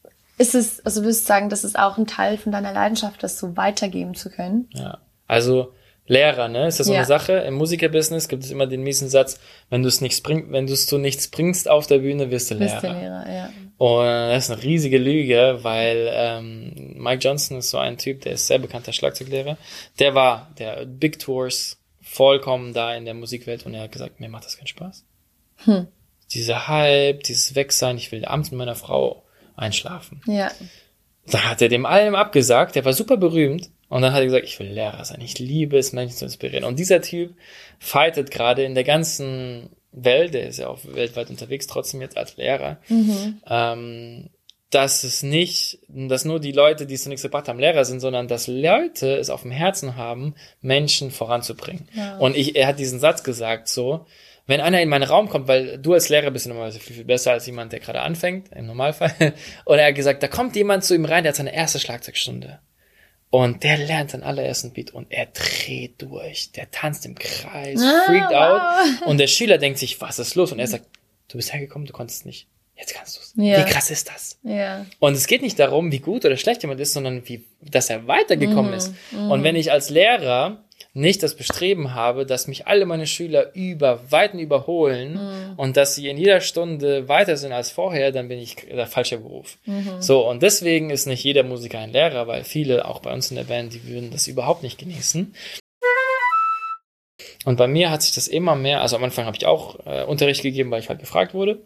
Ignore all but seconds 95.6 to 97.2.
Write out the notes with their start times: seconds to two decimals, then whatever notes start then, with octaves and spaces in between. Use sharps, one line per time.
95.84 B4
95.95 C5
96.07 C5
96.19 B5
96.31 E6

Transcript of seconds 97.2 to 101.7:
Und bei mir hat sich das immer mehr, also am Anfang habe ich auch äh, Unterricht gegeben, weil ich halt gefragt wurde.